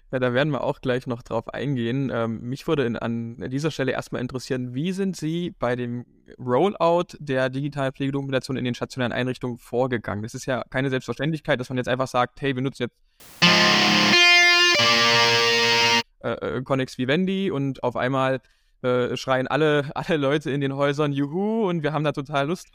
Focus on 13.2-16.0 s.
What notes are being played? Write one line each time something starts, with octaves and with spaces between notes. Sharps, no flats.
G#2 F3
F4
A#3 D5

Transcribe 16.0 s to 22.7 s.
äh, äh Connex Vivendi und auf einmal äh, schreien alle, alle Leute in den Häusern Juhu und wir haben da total Lust